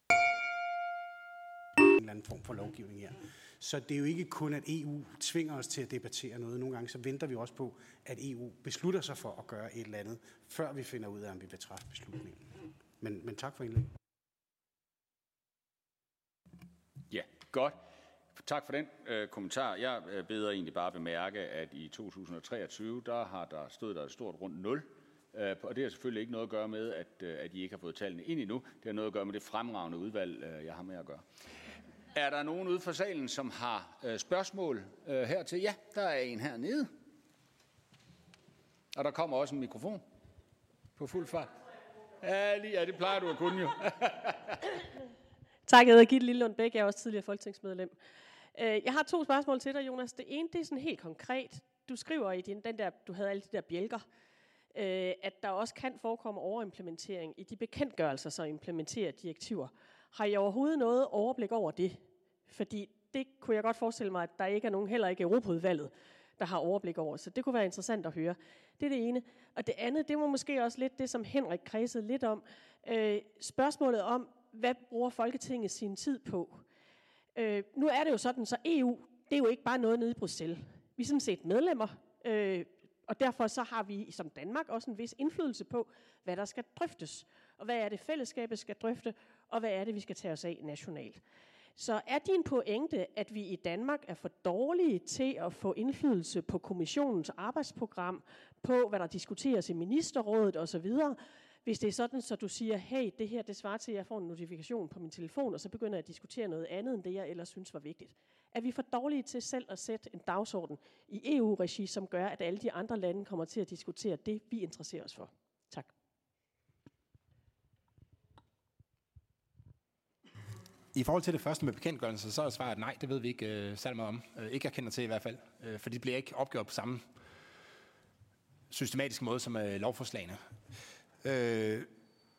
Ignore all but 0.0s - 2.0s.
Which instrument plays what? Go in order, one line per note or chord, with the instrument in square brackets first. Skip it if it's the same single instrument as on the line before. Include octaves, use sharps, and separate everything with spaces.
[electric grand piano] F5 C#7 D7
[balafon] D4 F4 G4 [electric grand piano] E7